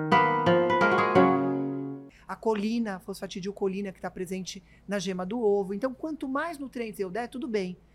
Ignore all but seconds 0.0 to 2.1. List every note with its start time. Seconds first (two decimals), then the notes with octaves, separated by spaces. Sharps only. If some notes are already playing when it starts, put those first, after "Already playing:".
Already playing: D#3
0.12 A#3 B3 B4
0.46 F3
0.70 B4
0.81 G#3 A#3 A#4
0.91 F#4
0.98 G#3 G#4
1.15 C#3 F#3 F#4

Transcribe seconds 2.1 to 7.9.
a colina, fosfatidilcolina, que está presente na gema do ovo. Então, quanto mais nutrientes eu der, tudo bem,